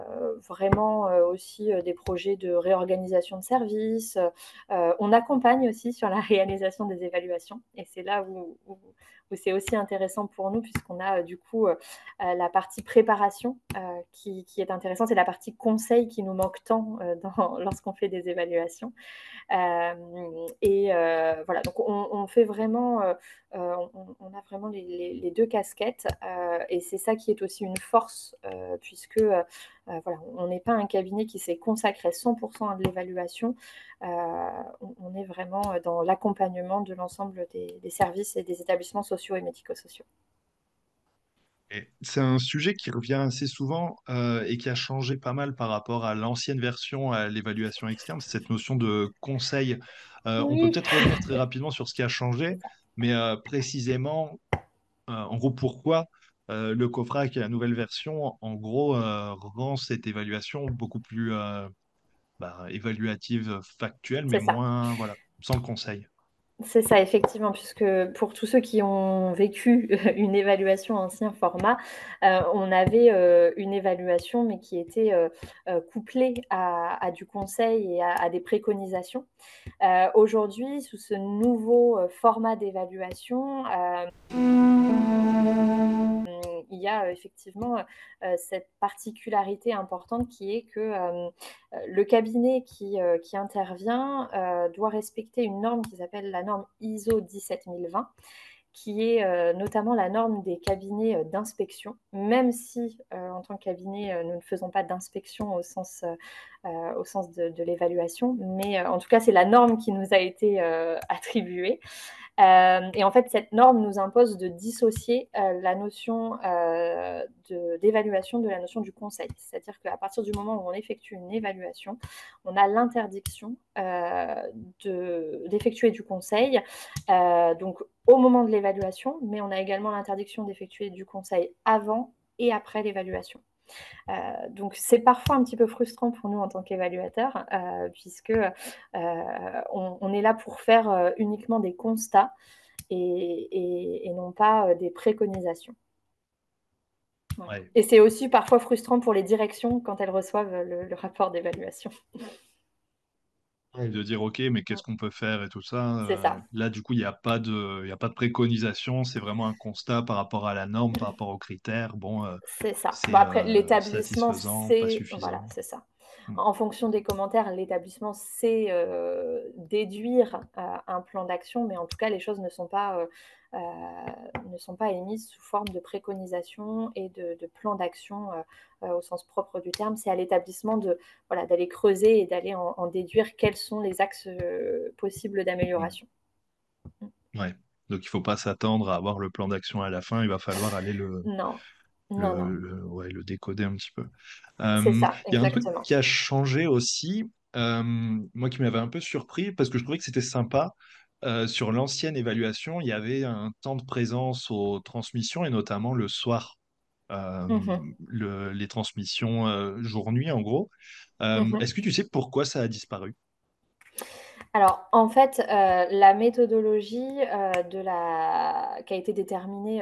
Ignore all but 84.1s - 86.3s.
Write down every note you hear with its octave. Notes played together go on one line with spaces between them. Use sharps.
B3
A3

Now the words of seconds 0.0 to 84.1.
vraiment aussi des projets de réorganisation de services. on accompagne aussi sur la réalisation des évaluations et c'est là où c'est aussi intéressant pour nous puisqu'on a euh, du coup euh, la partie préparation euh, qui, est intéressante et la partie conseil qui nous manque tant lorsqu'on fait des évaluations. et voilà, donc on, fait vraiment, on, a vraiment les, les deux casquettes et c'est ça qui est aussi une force puisque voilà, on n'est pas un cabinet qui s'est consacré 100% à de l'évaluation. Euh, on, est vraiment dans l'accompagnement de l'ensemble des, des, services et des établissements sociaux et médico-sociaux. C'est un sujet qui revient assez souvent euh, et qui a changé pas mal par rapport à l'ancienne version, à l'évaluation externe, c'est cette notion de conseil. Euh, on peut peut-être revenir très rapidement sur ce qui a changé, mais euh, précisément, en gros, pourquoi euh, le COFRA, qui est la nouvelle version, en gros, euh, rend cette évaluation beaucoup plus euh, bah, évaluative, factuelle, mais moins, voilà, sans le conseil. C'est ça, effectivement, puisque pour tous ceux qui ont vécu une évaluation ancien format, euh, on avait euh, une évaluation, mais qui était euh, couplée à, du conseil et à des préconisations. Aujourd'hui, sous ce nouveau format d'évaluation,